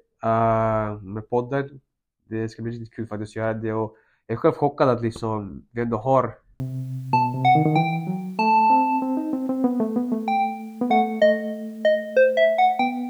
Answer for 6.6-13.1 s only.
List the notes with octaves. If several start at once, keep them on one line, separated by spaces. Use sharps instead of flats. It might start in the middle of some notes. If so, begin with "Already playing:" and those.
Already playing: C3
B2 A5
C3
F#5
D#3
D#3
E3 G5
F#3
A3 A5
C4
C4
D#4
C4
C4
B3
A3
B3
A3
G5
B3
A3 F#5
A3 D#5
D#5
C5
E5
F#5
B3 G5